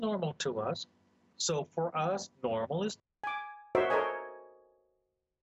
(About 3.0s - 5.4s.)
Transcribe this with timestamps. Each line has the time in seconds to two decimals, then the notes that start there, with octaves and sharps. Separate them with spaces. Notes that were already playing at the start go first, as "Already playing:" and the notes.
3.24 G#5 D6
3.75 F#4 A#4 C5 C#5 D#5 E5
3.90 A4 A#4 C5 C#5 D#5 G#5